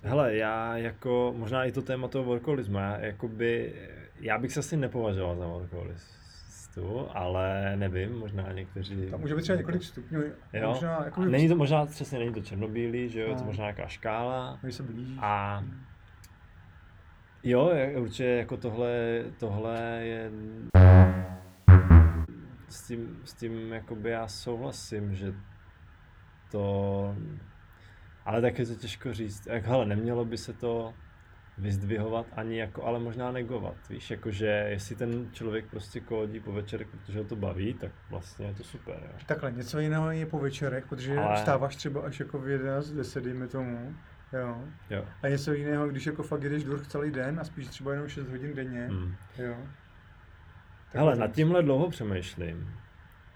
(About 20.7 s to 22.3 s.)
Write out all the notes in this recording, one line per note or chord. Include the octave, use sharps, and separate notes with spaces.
F#2
F#2
E2